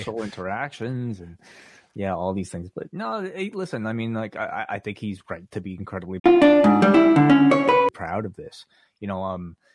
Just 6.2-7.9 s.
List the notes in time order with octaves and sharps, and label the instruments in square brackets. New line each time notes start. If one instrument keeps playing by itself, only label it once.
[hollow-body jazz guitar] F4
D4
G#2
G3
E4
D3
C#4
C#5
B4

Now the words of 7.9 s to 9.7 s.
proud of this. You know, um,